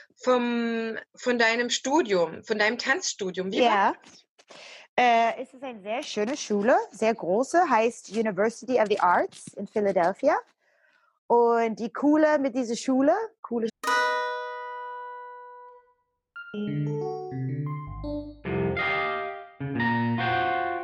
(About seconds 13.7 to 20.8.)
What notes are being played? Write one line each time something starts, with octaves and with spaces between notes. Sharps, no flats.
B4 D#5
F6
G#3
D3
A4
F#4
C3
D3
C6
G#1
D4
C2 F2 C3
G4 D#5 F5
C#3
A#2 A#5
F4 F#4 C5 G5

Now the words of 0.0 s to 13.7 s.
vom, von deinem Studium, von deinem Tanzstudium. Wie yeah. Äh, es ist eine sehr schöne Schule, sehr große, heißt University of the Arts in Philadelphia. Und die coole mit dieser Schule, coole mhm.